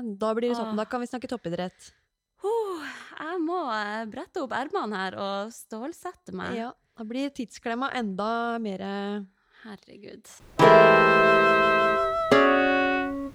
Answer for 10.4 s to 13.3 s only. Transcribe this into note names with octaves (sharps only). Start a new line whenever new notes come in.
E3 G#3 A3 G4 A#4 C5 E5
C#4 F#4 G#4 C#5 D5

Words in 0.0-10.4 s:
da blir det Åh. Da kan vi snakke toppidrett. Huh, jeg må eh, brette opp ermene her og stålsette meg. Ja. Da blir tidsklemma enda mer Herregud.